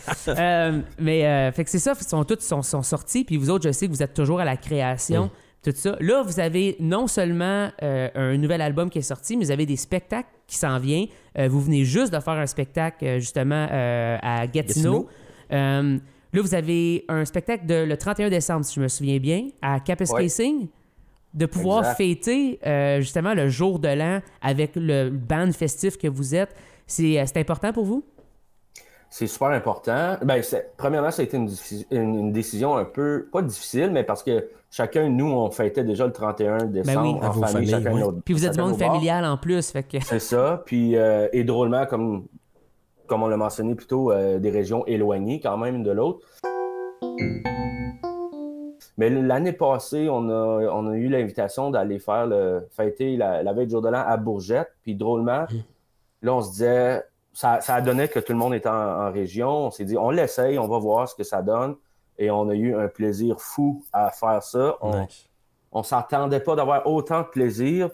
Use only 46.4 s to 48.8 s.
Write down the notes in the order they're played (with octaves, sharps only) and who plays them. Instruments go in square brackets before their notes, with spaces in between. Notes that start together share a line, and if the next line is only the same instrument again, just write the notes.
[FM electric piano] F#4 B4 G5
B3 F4
G1 A2 C3 F3 C7 C#7
C2 A#2 B3 G5 A5 C#7
F4
D4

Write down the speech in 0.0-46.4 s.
euh, mais euh, fait que c'est ça, ils sont tous sont, sont sortis, puis vous autres, je sais que vous êtes toujours à la création tout ça. Là, vous avez non seulement euh, un nouvel album qui est sorti, mais vous avez des spectacles qui s'en viennent. Euh, vous venez juste de faire un spectacle euh, justement à Gatineau. là, vous avez un spectacle de, le 31 décembre, si je me souviens bien, à Capistracing. De pouvoir fêter justement le jour de l'an avec le band festif que vous êtes, c'est important pour vous? C'est super important. Ben, premièrement, ça a été une, décision un peu, pas difficile, mais parce que chacun, nous, on fêtait déjà le 31 ben décembre en famille, chacun notre, Puis vous êtes du monde familial en plus, fait que... C'est ça. Puis, euh, et drôlement, comme, comme on l'a mentionné plutôt, euh, des régions éloignées quand même de l'autre.